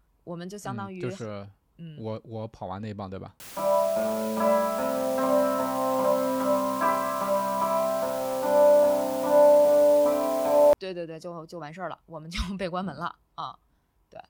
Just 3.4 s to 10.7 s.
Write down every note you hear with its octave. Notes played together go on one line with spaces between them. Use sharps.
G3 E4
A2
G3 E4
C3
G3 C4
C3
G3
C4
G3
E4 G4
G3
E4 G4
C3
G3 D4
C3
G3 D4
D3
C4 E4 G4
D3